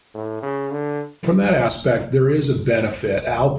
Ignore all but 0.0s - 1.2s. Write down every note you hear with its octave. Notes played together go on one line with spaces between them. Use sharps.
A2
C#3
D3